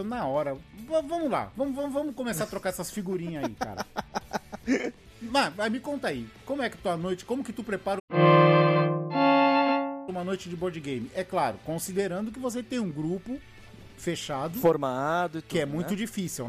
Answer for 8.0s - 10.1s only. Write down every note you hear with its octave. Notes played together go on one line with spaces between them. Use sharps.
D#3 F3 C5 D5
C#4 F5 A5